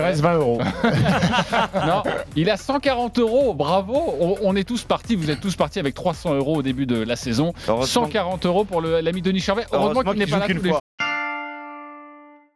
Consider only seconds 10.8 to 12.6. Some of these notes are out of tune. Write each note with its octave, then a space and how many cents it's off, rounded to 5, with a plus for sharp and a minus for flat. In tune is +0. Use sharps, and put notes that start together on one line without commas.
D4 +0 F5 +0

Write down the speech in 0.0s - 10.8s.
reste 20 euros. Non, il a 140 euros. Bravo. On, on est tous partis. Vous êtes tous partis avec 300 euros au début de la saison. Heureusement- 140 euros pour le- l'ami Denis Charvet. Heureusement Heureusement qu'il n'est pas là tous les fois.